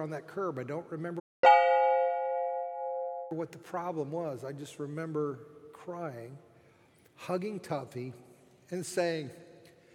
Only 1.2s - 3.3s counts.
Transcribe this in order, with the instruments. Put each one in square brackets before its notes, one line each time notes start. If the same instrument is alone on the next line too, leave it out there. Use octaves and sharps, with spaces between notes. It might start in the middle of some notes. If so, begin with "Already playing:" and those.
[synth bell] C5 F5 G#5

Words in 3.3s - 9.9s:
what the problem was. I just remember crying, hugging Tuffy, and saying,